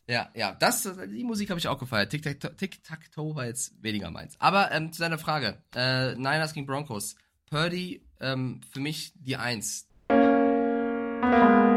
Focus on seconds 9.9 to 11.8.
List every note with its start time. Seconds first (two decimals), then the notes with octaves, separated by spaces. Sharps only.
10.10 A#3 C#4
11.23 B3
11.32 A#3
11.42 G#3 B3